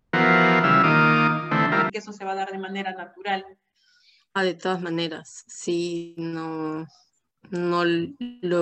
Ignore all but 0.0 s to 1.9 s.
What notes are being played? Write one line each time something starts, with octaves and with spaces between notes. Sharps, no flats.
E3 F3 B3 F#4 A#4 C5
C#3 E3 G3 F5 E6
D#3 A#3 F4 D6 D#6
D3 E3 A3 C4
G3 E4 F4 A#4